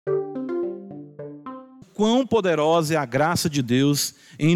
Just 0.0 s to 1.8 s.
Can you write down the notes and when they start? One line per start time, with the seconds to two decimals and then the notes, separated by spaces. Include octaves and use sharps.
0.07 D3 G4
0.35 C4
0.49 F4
0.63 G3
0.91 D3
1.19 D3
1.46 C4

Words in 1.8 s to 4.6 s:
quão poderosa é a graça de Deus em